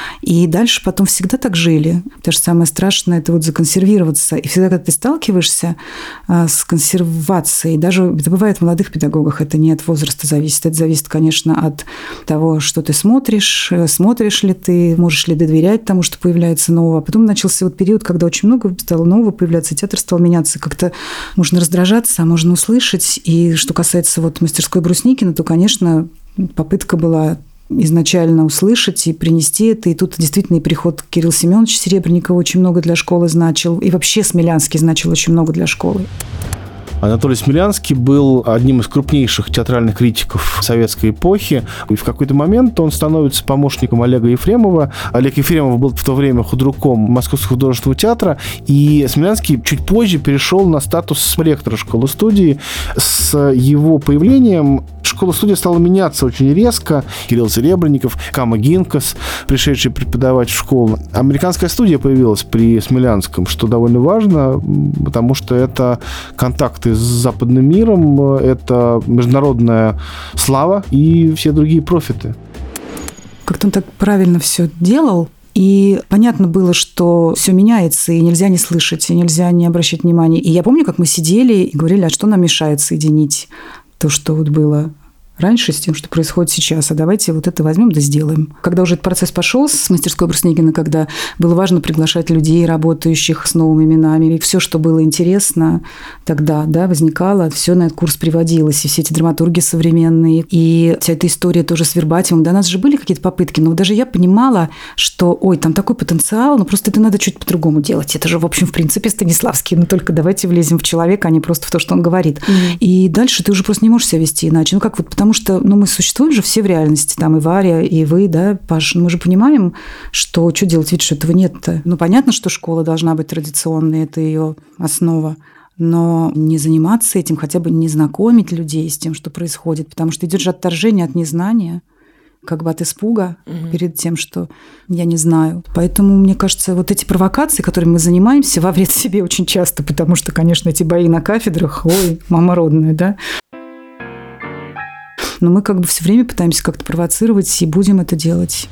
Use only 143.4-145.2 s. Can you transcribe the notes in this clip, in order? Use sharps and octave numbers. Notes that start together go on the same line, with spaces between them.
C4 E4
C2 F3 A#3 G#6 D#7
F#2 D3 A#3 D6 A6 C7
G5 G#5 E6 G#6 A#6 D#7